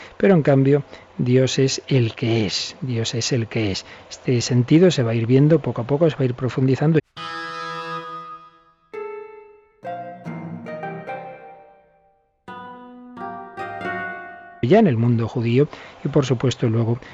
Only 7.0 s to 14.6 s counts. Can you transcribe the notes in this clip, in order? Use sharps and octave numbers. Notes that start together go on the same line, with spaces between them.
E3 D#6
G#4 A4
B1 C5 F5
B1 G#2 E3 F3 A#3
B1 A#4 D#5
C2 E3 G4 G5
A#4 C5 D5 G5
B3
A#3 G4
G4 D#5 F5
F#4 F5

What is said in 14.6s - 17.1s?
ya en el mundo judío y por supuesto luego